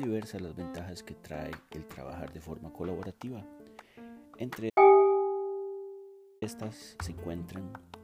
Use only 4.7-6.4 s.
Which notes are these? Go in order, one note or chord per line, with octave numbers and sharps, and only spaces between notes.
G4 E5 G5 G#5 D#6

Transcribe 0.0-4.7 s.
diversas las ventajas que trae el trabajar de forma colaborativa. Entre